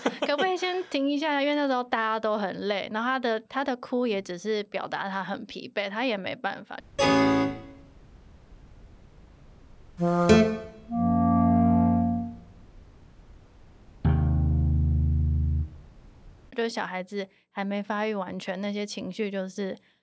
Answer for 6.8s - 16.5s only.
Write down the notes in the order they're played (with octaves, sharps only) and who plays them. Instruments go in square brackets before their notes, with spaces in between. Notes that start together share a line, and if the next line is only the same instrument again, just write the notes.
[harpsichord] A1 B3 G#4 C#5
[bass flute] F3
[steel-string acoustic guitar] A3
[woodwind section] F#2 F3 A#3
[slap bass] D#2 C3 D#3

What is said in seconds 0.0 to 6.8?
可不可以先停一下？因为那时候大家都很累，然后他的他的哭也只是表达他很疲惫，他也没办法。